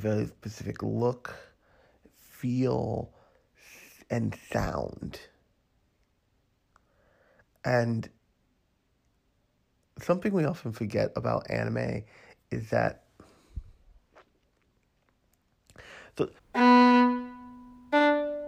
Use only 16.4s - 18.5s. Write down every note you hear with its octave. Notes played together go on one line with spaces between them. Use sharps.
B3
D4